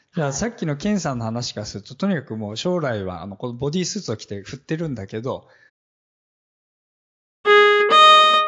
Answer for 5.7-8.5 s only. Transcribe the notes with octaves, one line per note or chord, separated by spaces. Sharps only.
G#4
D#5